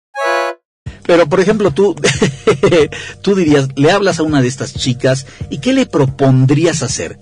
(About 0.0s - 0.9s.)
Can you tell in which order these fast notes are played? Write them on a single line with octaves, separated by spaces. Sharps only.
G#5 C#5 E5 B4 F4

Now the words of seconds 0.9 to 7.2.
Pero, por ejemplo, tú, tú dirías, le hablas a una de estas chicas y ¿qué le propondrías hacer?